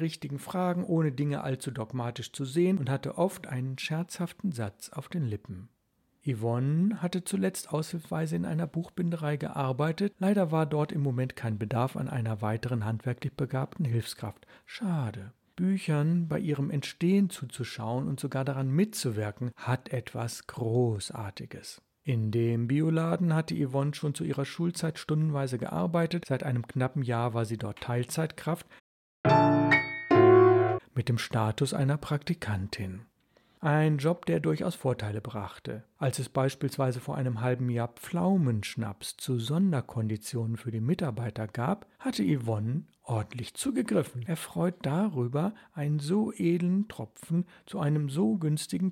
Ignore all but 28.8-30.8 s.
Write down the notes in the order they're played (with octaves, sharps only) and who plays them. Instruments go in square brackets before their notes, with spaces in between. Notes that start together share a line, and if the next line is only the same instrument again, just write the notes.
[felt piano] A#1 D3 A5
A#6 C#7
[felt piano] A2 F4 [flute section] F#4